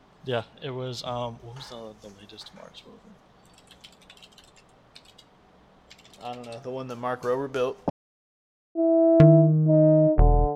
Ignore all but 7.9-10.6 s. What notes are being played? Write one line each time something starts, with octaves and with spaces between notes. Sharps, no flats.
E4
D#3
D#4
E1 D3